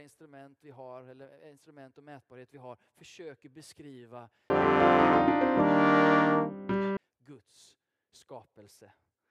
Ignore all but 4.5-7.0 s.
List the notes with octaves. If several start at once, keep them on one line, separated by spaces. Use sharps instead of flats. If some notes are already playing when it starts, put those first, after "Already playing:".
Already playing: F2 D3 G3 C4 G4
G4
F4
D#4
F4
D4
C4
D#3 G3 A#3 D4
G3